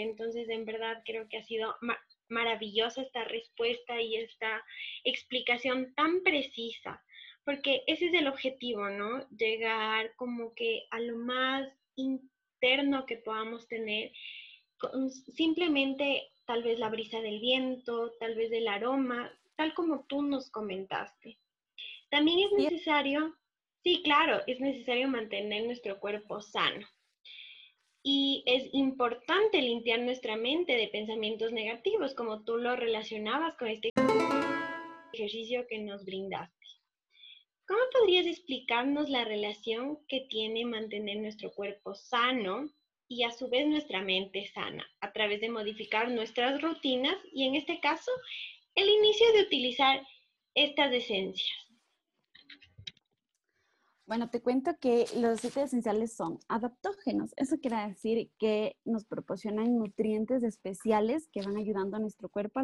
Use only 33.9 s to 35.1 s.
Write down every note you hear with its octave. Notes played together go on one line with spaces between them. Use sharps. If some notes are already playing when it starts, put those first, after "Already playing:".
C4
A4
E4
C#4
E4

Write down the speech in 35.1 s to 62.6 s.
ejercicio que nos brindaste. ¿Cómo podrías explicarnos la relación que tiene mantener nuestro cuerpo sano y a su vez nuestra mente sana a través de modificar nuestras rutinas y en este caso el inicio de utilizar estas esencias? Bueno, te cuento que los aceites esenciales son adaptógenos. Eso quiere decir que nos proporcionan nutrientes especiales que van ayudando a nuestro cuerpo a